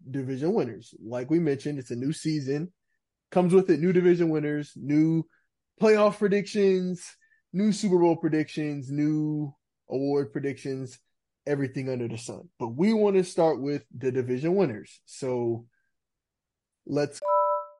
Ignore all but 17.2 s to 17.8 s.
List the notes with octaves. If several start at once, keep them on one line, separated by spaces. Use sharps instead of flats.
D5 B5 E6